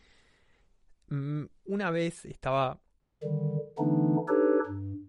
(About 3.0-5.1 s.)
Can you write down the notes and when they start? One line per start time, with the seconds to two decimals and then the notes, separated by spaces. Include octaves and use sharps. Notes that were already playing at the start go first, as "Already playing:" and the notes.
3.24 D3 D#3 G3
3.79 D3 E3 A3 B3 D4 D#4
4.28 D4 D#4 G4 A4 B4 C#5
4.66 G2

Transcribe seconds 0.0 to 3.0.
mm, una vez estaba